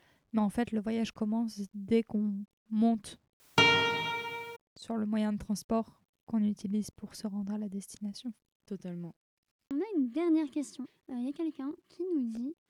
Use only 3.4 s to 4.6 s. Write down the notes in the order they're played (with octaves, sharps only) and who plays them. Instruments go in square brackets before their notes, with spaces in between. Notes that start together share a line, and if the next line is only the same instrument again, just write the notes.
[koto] A#4